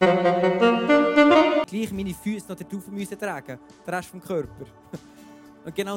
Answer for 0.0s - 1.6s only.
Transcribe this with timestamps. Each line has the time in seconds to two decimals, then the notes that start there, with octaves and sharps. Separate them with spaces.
0.02 F#3
0.06 F3
0.24 F3
0.42 F#3
0.61 A#3
0.89 D4
1.17 D4
1.30 F4
1.35 D#4